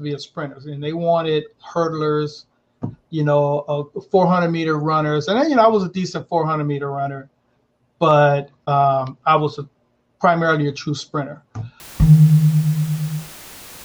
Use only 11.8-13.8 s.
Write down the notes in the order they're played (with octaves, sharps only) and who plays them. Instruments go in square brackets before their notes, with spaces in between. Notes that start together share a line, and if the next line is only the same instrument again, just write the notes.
[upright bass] D3 D#3